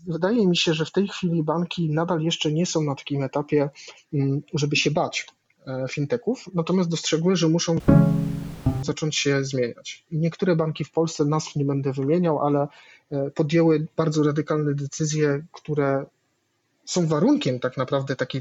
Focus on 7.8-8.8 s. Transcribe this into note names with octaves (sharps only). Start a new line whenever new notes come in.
C#3 E3 G#3 C#4
C3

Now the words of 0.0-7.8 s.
wydaje mi się, że w tej chwili banki nadal jeszcze nie są na takim etapie, mm, żeby się bać e, fintechów, natomiast dostrzegły, że muszą